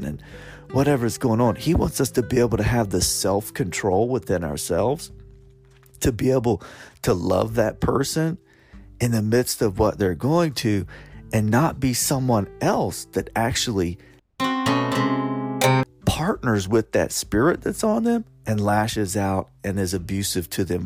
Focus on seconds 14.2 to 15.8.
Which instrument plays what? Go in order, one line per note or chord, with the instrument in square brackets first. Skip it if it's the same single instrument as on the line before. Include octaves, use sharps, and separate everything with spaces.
[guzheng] C4 F#4
B2 A3 C#4
C3 G#3
[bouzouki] C3 C4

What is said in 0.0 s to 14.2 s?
and whatever's going on. He wants us to be able to have the self control within ourselves, to be able to love that person in the midst of what they're going to and not be someone else that actually